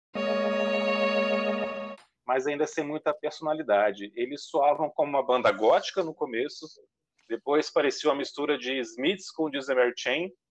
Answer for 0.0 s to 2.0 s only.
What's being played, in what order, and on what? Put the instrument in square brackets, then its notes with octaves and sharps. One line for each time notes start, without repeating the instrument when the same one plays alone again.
[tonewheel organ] G#3 A#3 D#5 [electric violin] C#5